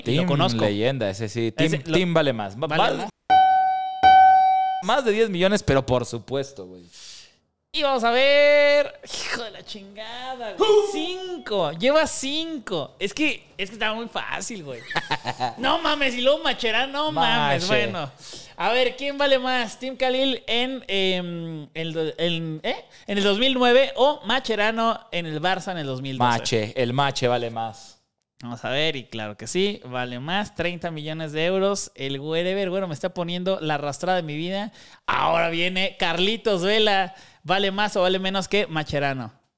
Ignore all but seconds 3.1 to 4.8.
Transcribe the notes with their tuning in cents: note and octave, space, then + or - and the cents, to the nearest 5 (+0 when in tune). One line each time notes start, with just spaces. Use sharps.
F#5 +35
F#5 +40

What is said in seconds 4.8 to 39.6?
más de 10 millones, pero por supuesto, güey. Y vamos a ver. Hijo de la chingada, güey. Cinco. Lleva cinco. Es que, es que estaba muy fácil, güey. No mames. Y luego Machera, no mames. Mache. Bueno. A ver, ¿quién vale más? ¿Tim Khalil en, em, el, en- ¿eh? en el 2009 o Macherano en el Barça en el 2012? Mache, el mache vale más. Vamos a ver, y claro que sí, vale más, 30 millones de euros. El Wherever, bueno, me está poniendo la arrastrada de mi vida. Ahora viene Carlitos Vela. ¿Vale más o vale menos que Macherano?